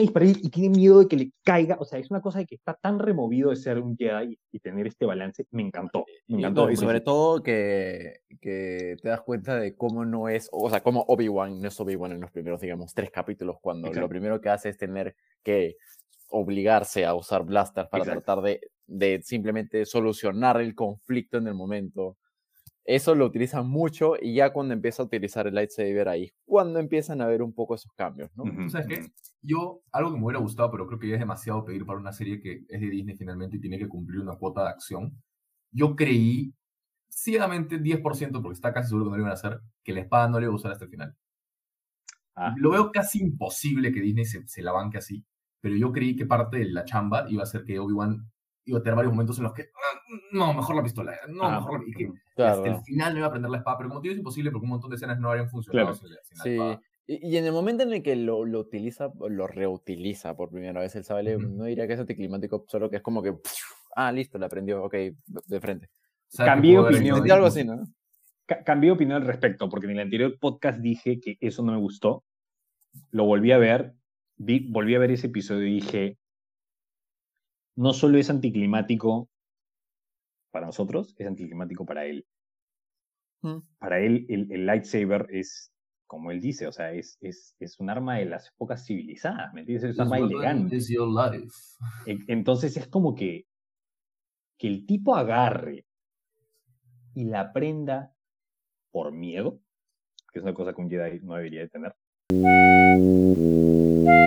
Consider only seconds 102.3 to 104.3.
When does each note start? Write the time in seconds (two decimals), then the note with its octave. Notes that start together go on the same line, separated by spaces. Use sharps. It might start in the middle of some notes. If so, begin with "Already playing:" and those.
Already playing: F#2
102.44 F#5
103.36 E2
104.06 F5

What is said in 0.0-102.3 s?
a disparar y tiene miedo de que le caiga. O sea, es una cosa de que está tan removido de ser un Jedi y tener este balance. Me encantó. Me Y, encantó. no, y sobre todo que, que te das cuenta de cómo no es, o sea, cómo Obi-Wan no es Obi-Wan en los primeros, digamos, tres capítulos, cuando Exacto. lo primero que hace es tener que obligarse a usar blasters para Exacto. tratar de, de simplemente solucionar el conflicto en el momento. Eso lo utilizan mucho y ya cuando empieza a utilizar el lightsaber ahí, cuando empiezan a ver un poco esos cambios, ¿no? Ujú, ¿Tú sabes qué? ujú. Yo, algo que me hubiera gustado, pero creo que ya es demasiado pedir para una serie que es de Disney finalmente y tiene que cumplir una cuota de acción. Yo creí, ciegamente 10%, porque está casi seguro que no lo iban a hacer, que la espada no le iba a usar hasta el final. Ah, Lo veo casi imposible que Disney se, se la banque así, pero yo creí que parte de la chamba iba a ser que Obi-Wan iba a tener varios momentos en los que, "Ah, no, mejor la pistola, no, ah, mejor la y que ujú. Claro, hasta el final no iba a prender la espada, pero como te digo, es imposible porque un montón de escenas no habrían funcionado Claro. sin la, sin la Sí, espada. y, y en el momento en el que lo, lo utiliza, lo reutiliza por primera vez el sable, Ujú. no diría que es anticlimático, solo que es como que, ah, listo, la aprendió, ok, de frente. ¿Sabes qué Cambié opinión. algo así, ¿no? Ca- Cambié de opinión al respecto, porque en el anterior podcast dije que eso no me gustó. Lo volví a ver, vi- volví a ver ese episodio y dije, no solo es anticlimático para nosotros, es anticlimático para él. Mm. Para él, el, el lightsaber es, como él dice, o sea, es, es, es un arma de las épocas civilizadas, ¿me entiendes? Es un arma elegante. Entonces es como que, que el tipo agarre y la aprenda por miedo, que es una cosa que un Jedi no debería de tener,